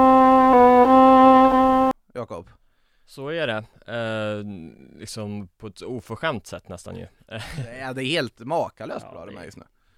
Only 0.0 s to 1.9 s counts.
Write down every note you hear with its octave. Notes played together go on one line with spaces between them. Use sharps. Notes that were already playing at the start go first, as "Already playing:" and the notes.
Already playing: C4
B3
C4
C4